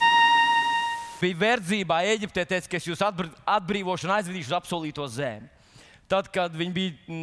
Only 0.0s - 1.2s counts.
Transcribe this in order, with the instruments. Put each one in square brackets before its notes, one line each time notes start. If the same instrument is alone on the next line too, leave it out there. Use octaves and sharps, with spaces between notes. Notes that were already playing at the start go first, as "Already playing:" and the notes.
Already playing: [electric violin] A#5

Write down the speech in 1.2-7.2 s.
bija verdzībā, Eģiptē, teica, ka es jūs atbrīvošu un aizvedīšu uz apsolīto zemi. Tad, kad viņi bija